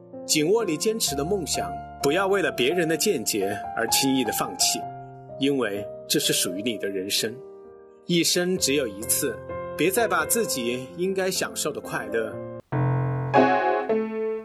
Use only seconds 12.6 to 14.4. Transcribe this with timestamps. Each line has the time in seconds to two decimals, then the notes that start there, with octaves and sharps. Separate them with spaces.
12.72 F1
13.34 C4 E4 F#4 G#4 C#5 G#5
13.89 A3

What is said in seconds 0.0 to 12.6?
紧握你坚持的梦想，不要为了别人的见解而轻易的放弃，因为这是属于你的人生，一生只有一次，别再把自己应该享受的快乐、